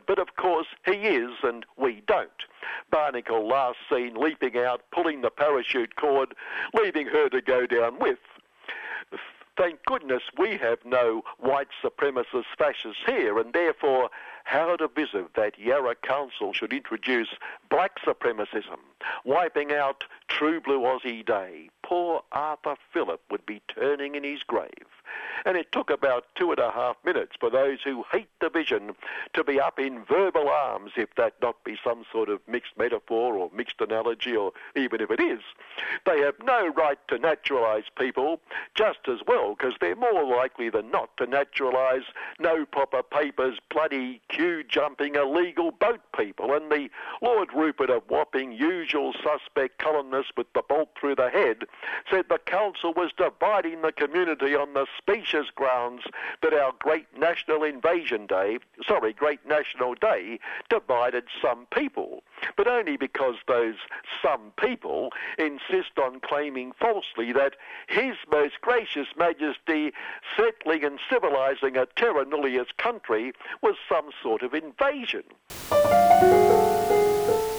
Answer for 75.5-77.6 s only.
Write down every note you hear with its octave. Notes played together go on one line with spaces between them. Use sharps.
D5
D5
F5
F#5
F#4
G#4
A4
G#4
A4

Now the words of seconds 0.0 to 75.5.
But of course he is, and we don't. Barnacle last seen leaping out, pulling the parachute cord, leaving her to go down with. Thank goodness we have no white supremacist fascists here, and therefore how divisive that Yarra Council should introduce black supremacism, wiping out True Blue Aussie Day. Poor Arthur Phillip would be turning in his grave. And it took about two and a half minutes for those who hate division to be up in verbal arms, if that not be some sort of mixed metaphor or mixed analogy, or even if it is. They have no right to naturalise people just as well, because they're more likely than not to naturalise no proper papers, bloody queue jumping illegal boat people. And the Lord Rupert of Wapping, usual suspect columnist with the bolt through the head, said the council was dividing the community on the specious grounds that our great national invasion day, sorry, great national day, divided some people. But only because those some people insist on claiming falsely that His Most Gracious Majesty settling and civilizing a terra nullius country was some sort of invasion.